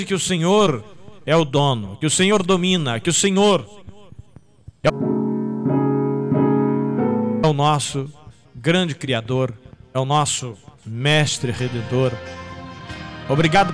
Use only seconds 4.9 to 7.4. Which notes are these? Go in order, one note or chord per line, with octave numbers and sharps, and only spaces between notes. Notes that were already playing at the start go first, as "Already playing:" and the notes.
Already playing: C#3 F#3 A3 G#4
C#3 F#3 A3 D#4 G#4
C#3 F#3 A3 D#4 G#4
C#3 F#3 A3 D#4 G#4
A2 F#3 B3 F#4 A4